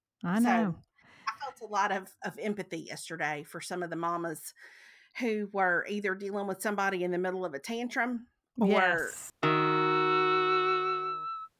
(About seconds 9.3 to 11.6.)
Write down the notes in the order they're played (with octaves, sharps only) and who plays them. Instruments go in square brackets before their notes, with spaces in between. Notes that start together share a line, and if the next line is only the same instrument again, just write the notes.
[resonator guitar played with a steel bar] D#3 [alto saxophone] F#4 [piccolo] E6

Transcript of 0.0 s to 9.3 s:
I know. so I felt a lot of, of empathy yesterday for some of the mamas who were either dealing with somebody in the middle of a tantrum or Yes.